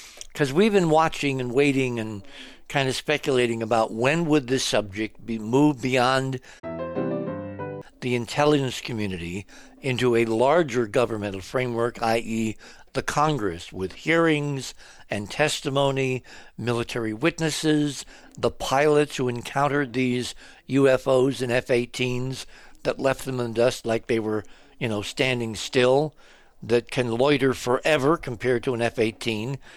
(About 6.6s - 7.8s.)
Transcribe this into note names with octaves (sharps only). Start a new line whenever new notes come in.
E2 E5
C5
C3 E3 G3 B3 C5
D5
G2 C5
D3 G3 B4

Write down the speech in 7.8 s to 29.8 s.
the intelligence community into a larger governmental framework, i.e., the Congress, with hearings and testimony, military witnesses, the pilots who encountered these UFOs and F 18s that left them in the dust like they were, you know, standing still, that can loiter forever compared to an F 18,